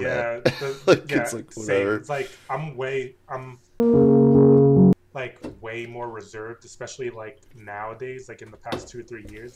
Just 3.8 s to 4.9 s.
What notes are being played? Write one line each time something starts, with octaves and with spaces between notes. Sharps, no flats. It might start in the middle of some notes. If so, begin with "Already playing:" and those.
Already playing: A#3
C#3
C#3
F#3